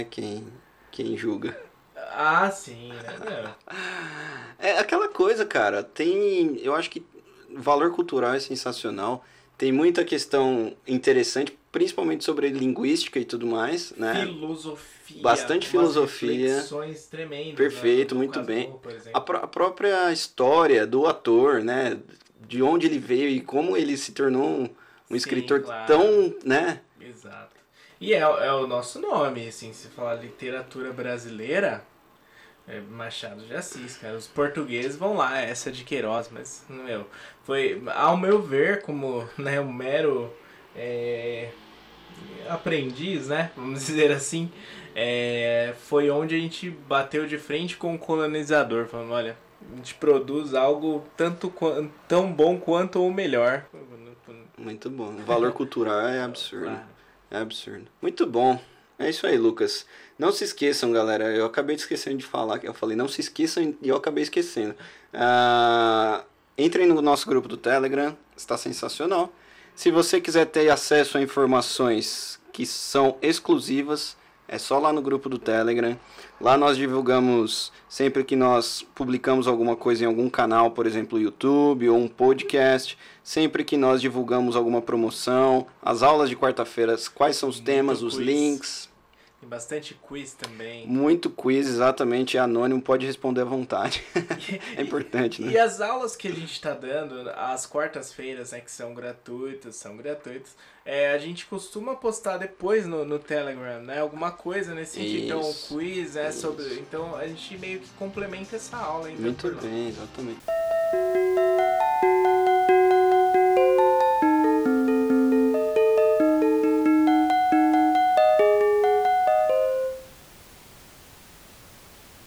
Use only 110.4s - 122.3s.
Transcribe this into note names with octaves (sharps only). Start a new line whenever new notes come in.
E5
E5
F#4
F#4
E5
F#5
A5
F#4
F#5
F#5
F#4
F#5
F#5
F#4
C5
A5
A5
D#4
A4
C4
A4
C4
A4
D#5
A4
D#5
D#4
A4
D#4
D#4
F#5
F#5
D#4
F#5
F#5
D#5
G#4
G#4
F#5
F#5
D#5
C5